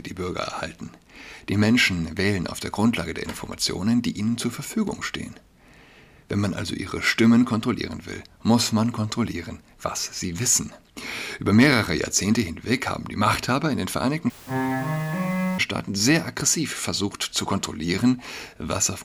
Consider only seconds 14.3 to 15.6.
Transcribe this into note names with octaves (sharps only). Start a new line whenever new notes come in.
C3
D#3
F#3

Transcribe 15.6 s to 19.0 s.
Staaten sehr aggressiv versucht zu kontrollieren, was auf